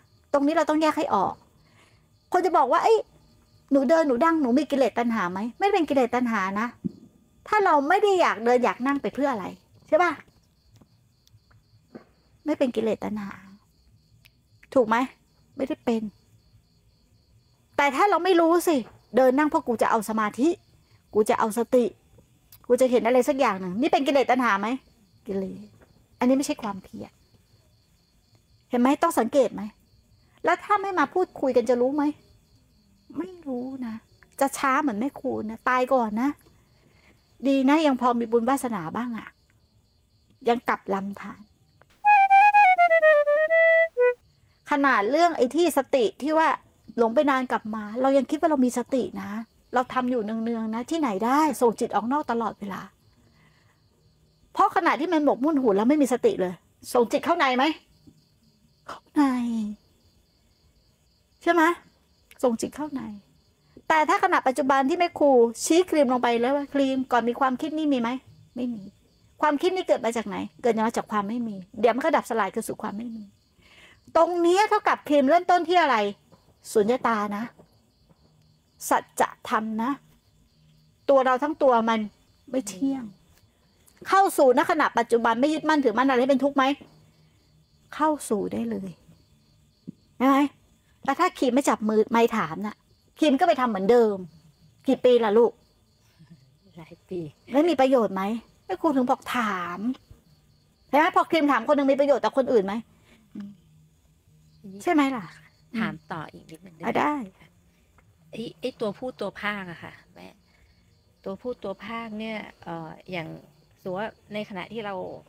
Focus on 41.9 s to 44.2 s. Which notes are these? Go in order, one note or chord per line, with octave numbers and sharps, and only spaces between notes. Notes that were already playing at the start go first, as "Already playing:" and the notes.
G#5
G5
G5
G#5
G#5
F#5
F5
E5
D#5
D5
D5
D#5
E5
B4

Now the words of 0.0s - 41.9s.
ตรงนี้เราต้องแยกให้ออกคนจะบอกว่าเอ้หนูเดินหนูดังหนูมีกิเลสตัณหาไหมไม่เป็นกิเลสตัณหานะถ้าเราไม่ได้อยากเดินอยากนั่งไปเพื่ออะไรใช่ป่ะไม่เป็นกิเลสตัณหาถูกไหมไม่ได้เป็นแต่ถ้าเราไม่รู้สิเดินนั่งเพราะกูจะเอาสมาธิกูจะเอาสติกูจะเห็นอะไรสักอย่างหนึ่งนี่เป็นกิเลสตัณหาไหมกิเลสอันนี้ไม่ใช่ความเพียรเห็นไหมต้องสังเกตไหมแล้วถ้าไม่มาพูดคุยกันจะรู้ไหมไม่รู้นะจะช้าเหมือนแม่ครูนะตายก่อนนะดีนะยังพอมีบุญวาสนาบ้างอะ่ะยังกลับลำทาน